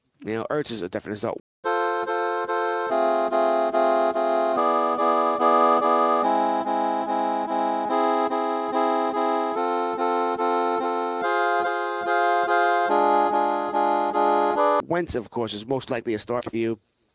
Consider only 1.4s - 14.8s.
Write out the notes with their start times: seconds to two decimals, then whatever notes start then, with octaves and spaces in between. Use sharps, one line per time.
1.65 F4 A4 C5
2.06 F4 A4 C5
2.48 F4 A4 C5
2.89 A3 C4 F4 G#4
3.31 A3 C4 F4 G#4
3.73 A3 C4 F4 G#4
4.14 A3 C4 F4 G#4
4.55 B3 E4 G#4 D5
4.97 B3 E4 G#4 D5
5.38 B3 E4 G#4 D5
5.81 B3 E4 G#4 D5
6.22 G#3 C4 E4
6.64 G#3 C4 E4
7.06 G#3 C4 E4
7.47 G#3 C4 E4
7.88 C4 E4 G#4
8.30 C4 E4 G#4
8.72 C4 E4 G#4
9.13 C4 E4 G#4
9.55 C4 F4 A4
9.97 C4 F4 A4
10.38 C4 F4 A4
10.79 C4 F4 A4
11.21 F4 G#4 C5 F5
11.63 F4 G#4 C5 F5
12.05 F4 G#4 C5 F5
12.47 F4 G#4 C5 F5
12.89 G#3 D4 F4 G#4
13.29 G#3 D4 F4 G#4
13.72 G#3 D4 F4 G#4
14.13 G#3 D4 F4 G#4
14.54 D4 G#4 B4 D5